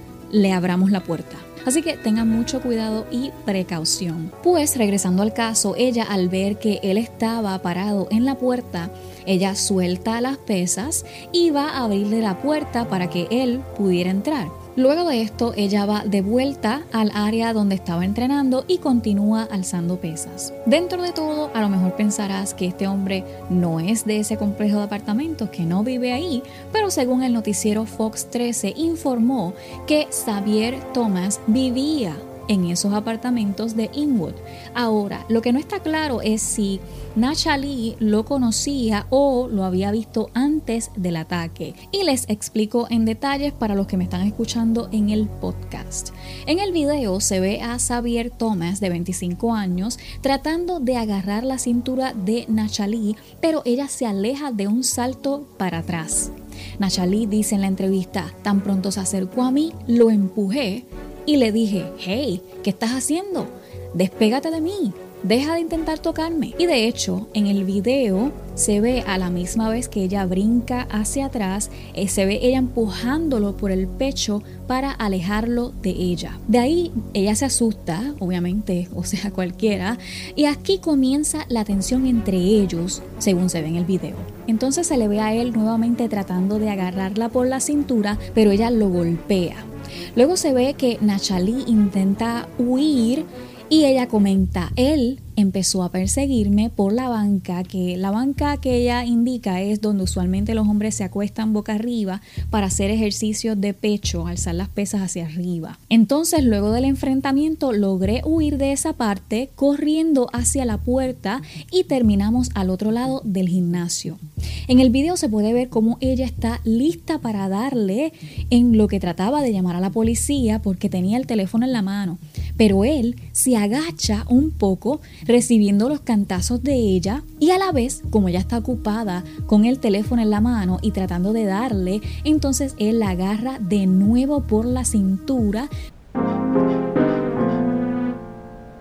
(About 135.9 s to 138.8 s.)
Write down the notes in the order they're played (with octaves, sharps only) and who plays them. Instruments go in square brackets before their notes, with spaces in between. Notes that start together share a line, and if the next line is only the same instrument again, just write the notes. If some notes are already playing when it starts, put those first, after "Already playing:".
[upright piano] G#2 F3 A#3 [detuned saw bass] C4
[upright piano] C3 F3 G#3
[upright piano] D3 G3 B3 D#4 [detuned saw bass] C4
[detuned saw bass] A#3
[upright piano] A#2 F3 A3 [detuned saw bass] B3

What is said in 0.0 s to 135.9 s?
le abramos la puerta. Así que tengan mucho cuidado y precaución. Pues regresando al caso, ella al ver que él estaba parado en la puerta, ella suelta las pesas y va a abrirle la puerta para que él pudiera entrar. Luego de esto, ella va de vuelta al área donde estaba entrenando y continúa alzando pesas. Dentro de todo, a lo mejor pensarás que este hombre no es de ese complejo de apartamentos, que no vive ahí, pero según el noticiero Fox 13 informó que Xavier Thomas vivía en esos apartamentos de Inwood. Ahora, lo que no está claro es si Nacha Lee lo conocía o lo había visto antes del ataque. Y les explico en detalles para los que me están escuchando en el podcast. En el video se ve a Xavier Thomas, de 25 años, tratando de agarrar la cintura de Nachali, pero ella se aleja de un salto para atrás. Nachali dice en la entrevista, tan pronto se acercó a mí, lo empujé y le dije, hey, ¿qué estás haciendo? Despégate de mí, deja de intentar tocarme. Y de hecho, en el video se ve a la misma vez que ella brinca hacia atrás, eh, se ve ella empujándolo por el pecho para alejarlo de ella. De ahí ella se asusta, obviamente, o sea, cualquiera, y aquí comienza la tensión entre ellos, según se ve en el video. Entonces se le ve a él nuevamente tratando de agarrarla por la cintura, pero ella lo golpea. Luego se ve que Nachali intenta huir y ella comenta, él empezó a perseguirme por la banca, que la banca que ella indica es donde usualmente los hombres se acuestan boca arriba para hacer ejercicios de pecho, alzar las pesas hacia arriba. Entonces, luego del enfrentamiento, logré huir de esa parte corriendo hacia la puerta y terminamos al otro lado del gimnasio. En el video se puede ver cómo ella está lista para darle en lo que trataba de llamar a la policía porque tenía el teléfono en la mano. Pero él se agacha un poco recibiendo los cantazos de ella y a la vez, como ella está ocupada con el teléfono en la mano y tratando de darle, entonces él la agarra de nuevo por la cintura